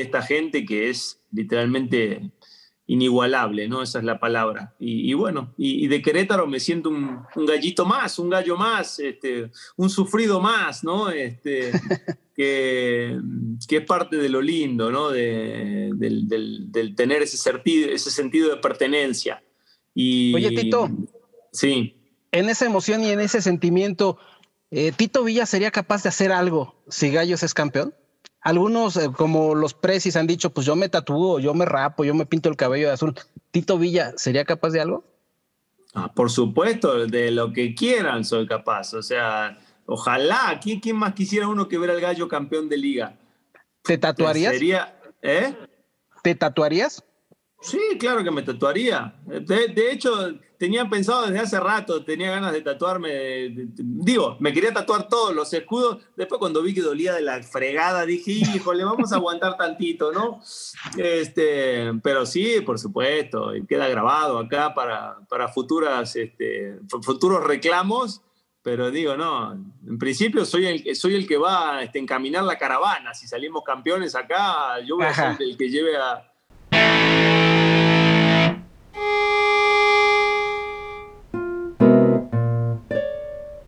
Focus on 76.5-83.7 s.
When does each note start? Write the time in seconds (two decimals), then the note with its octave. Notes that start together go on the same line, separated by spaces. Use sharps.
76.73 E3 A3
78.98 G#4 D6
81.34 F4
81.80 C3 G#3 B3 E4 F#4 A#4
82.32 A#2
82.91 C#5 D5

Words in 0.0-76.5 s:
de esta gente que es literalmente inigualable, ¿no? Esa es la palabra. Y, bueno, y, de Querétaro me siento un, gallito más, un gallo más, este, un sufrido más, ¿no? Este, que, que, es parte de lo lindo, ¿no? De, del, tener ese sentido, ese sentido de pertenencia. Y, Oye, Tito. Sí. en esa emoción y en ese sentimiento, eh, ¿Tito Villa sería capaz de hacer algo si Gallos es campeón? Algunos, eh, como los precis, han dicho, pues yo me tatúo, yo me rapo, yo me pinto el cabello de azul. ¿Tito Villa sería capaz de algo? Ah, por supuesto, de lo que quieran soy capaz. O sea, ojalá, ¿quién, quién más quisiera uno que ver al gallo campeón de liga? ¿Te tatuarías? Sería, ¿eh? ¿Te tatuarías? Sí, claro que me tatuaría. De, hecho, tenía pensado desde hace rato, tenía ganas de tatuarme. digo, me quería tatuar todos los escudos. Después, cuando vi que dolía de la fregada, dije, híjole, vamos a aguantar tantito, ¿no? Este, pero sí, por supuesto, y queda grabado acá para, para futuras, este, futuros reclamos. Pero digo, no, en principio soy el, soy el que va a este, encaminar la caravana. Si salimos campeones acá, yo voy a ser el que lleve a